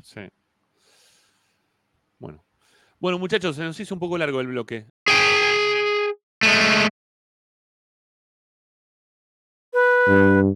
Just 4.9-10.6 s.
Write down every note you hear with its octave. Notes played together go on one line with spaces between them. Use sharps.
G#4 G5
G#3 A3
B4
G2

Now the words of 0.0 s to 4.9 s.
Sí. Bueno. Bueno, muchachos, se nos hizo un poco largo el bloque.